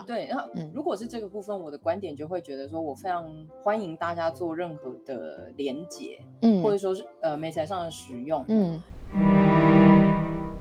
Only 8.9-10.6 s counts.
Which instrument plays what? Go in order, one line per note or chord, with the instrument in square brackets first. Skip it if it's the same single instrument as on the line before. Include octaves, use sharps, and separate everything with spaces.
[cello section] D#3 E3 G3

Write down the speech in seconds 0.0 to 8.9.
对，然后嗯。如果是这个部分，我的观点就会觉得说，我非常欢迎大家做任何的连接，嗯。或者说是呃媒材上的使用，嗯。